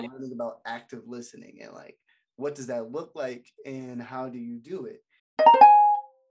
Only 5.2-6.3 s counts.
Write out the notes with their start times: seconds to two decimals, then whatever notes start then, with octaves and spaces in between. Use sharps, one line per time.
5.39 D#5
5.46 A#5
5.54 C5
5.61 G#5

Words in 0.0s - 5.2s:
were learning about active listening and like what does that look like and how do you do it?